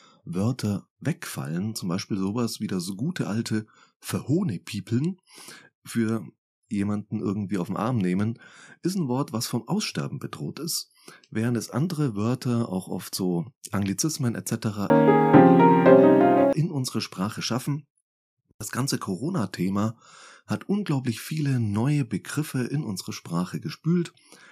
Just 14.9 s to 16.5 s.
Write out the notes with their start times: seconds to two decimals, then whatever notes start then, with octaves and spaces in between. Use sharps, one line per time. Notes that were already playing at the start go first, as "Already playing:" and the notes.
Already playing: D#3 A#3 C#4
15.08 G#4
15.33 C#3 F3 C4 G4
15.59 A#4
15.86 C3 G3 C#4 C5
16.03 D#4
16.21 F4
16.37 C#4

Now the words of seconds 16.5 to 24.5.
in unsere Sprache schaffen. Das ganze Corona-Thema hat unglaublich viele neue Begriffe in unsere Sprache gespült